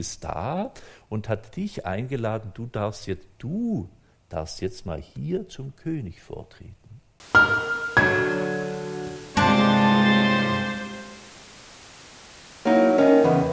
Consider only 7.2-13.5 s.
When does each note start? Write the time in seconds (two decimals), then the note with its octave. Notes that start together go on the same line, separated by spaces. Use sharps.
7.35 A#4 F6
7.97 D3 F#3 G#6
9.37 G2 C3 G#3 D4 F4 G4 C5 A6
12.65 F#3 A#3 D#4 E4
12.98 D#3 C#4 D#4
13.24 E2 C#3 B3